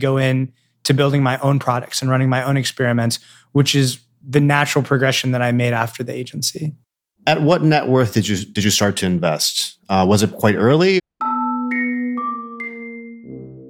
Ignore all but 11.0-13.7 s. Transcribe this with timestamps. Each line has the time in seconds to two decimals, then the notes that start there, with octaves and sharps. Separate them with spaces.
11.21 B3 A5 E6
11.71 A#6 C7 C#7
12.17 A#3 D6
12.60 C7
13.24 C2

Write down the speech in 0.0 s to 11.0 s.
go in to building my own products and running my own experiments, which is the natural progression that I made after the agency. At what net worth did you did you start to invest? Uh, was it quite early,